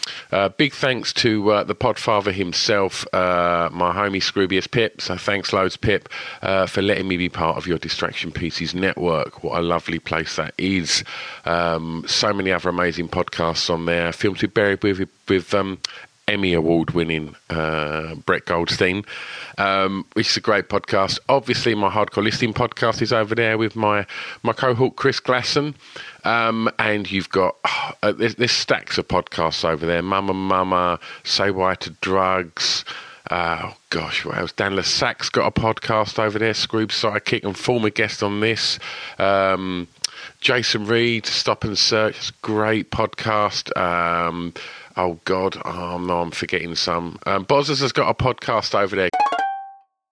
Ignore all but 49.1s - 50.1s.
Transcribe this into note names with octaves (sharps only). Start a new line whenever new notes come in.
F#5
G#5
C#6
F5
G5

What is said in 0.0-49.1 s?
Uh, big thanks to uh, the Podfather himself, uh, my homie Scroobius Pip. So thanks loads, Pip, uh, for letting me be part of your Distraction Pieces network. What a lovely place that is. Um, so many other amazing podcasts on there. Films to Be Buried with, with um, Emmy Award winning uh, Brett Goldstein, um, which is a great podcast. Obviously, my hardcore listening podcast is over there with my my cohort Chris Glasson. Um, and you've got uh, there's, there's stacks of podcasts over there. Mama Mama, Say Why to Drugs. Uh, oh gosh, what else? Dan Le Sac's got a podcast over there. Scroob Sidekick and former guest on this. Um, Jason Reed, Stop and Search, great podcast. Um, oh God, oh no, I'm forgetting some. Um, Bozzers has got a podcast over there.